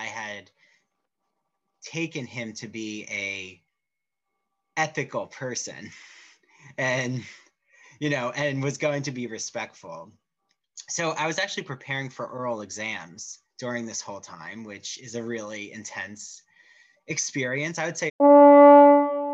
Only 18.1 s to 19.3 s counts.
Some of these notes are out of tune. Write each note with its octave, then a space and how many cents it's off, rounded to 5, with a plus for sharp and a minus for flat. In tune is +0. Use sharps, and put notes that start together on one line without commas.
D4 -40